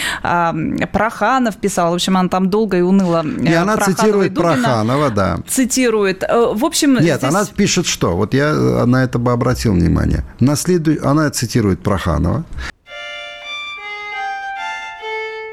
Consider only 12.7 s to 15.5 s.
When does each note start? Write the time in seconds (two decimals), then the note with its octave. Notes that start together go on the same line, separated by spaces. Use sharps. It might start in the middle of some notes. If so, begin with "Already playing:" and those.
12.88 D5 F5
13.44 D6
13.78 G#4
14.14 G5
14.58 F5 A5
15.00 A4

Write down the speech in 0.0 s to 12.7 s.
А, Проханов писал, в общем, она там долго и уныло. И она цитирует и Проханова, да. Цитирует. Э, в общем, Нет, здесь... она пишет что? Вот я на это бы обратил внимание. На следу... Она цитирует Проханова,